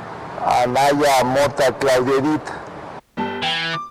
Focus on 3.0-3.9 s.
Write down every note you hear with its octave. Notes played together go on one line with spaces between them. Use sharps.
G1 G3 A5
E3 G5
D6